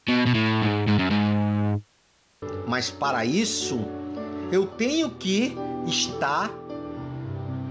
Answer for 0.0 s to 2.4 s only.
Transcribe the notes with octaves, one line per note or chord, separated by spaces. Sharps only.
B2
B2
A2
G#2
G#2
F#2
G#2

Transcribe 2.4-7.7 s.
Mas para isso, eu tenho que estar